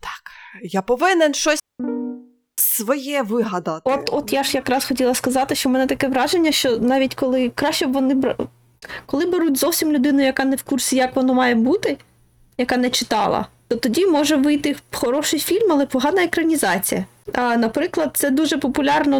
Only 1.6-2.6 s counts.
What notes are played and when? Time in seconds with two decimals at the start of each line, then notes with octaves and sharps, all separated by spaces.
1.79 B3
1.84 D4
1.88 A#4